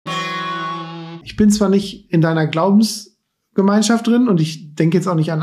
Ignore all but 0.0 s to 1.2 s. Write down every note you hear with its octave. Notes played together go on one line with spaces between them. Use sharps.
E3 F#3 C4 C#6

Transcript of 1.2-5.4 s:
Ich bin zwar nicht in deiner Glaubensgemeinschaft drin und ich denke jetzt auch nicht an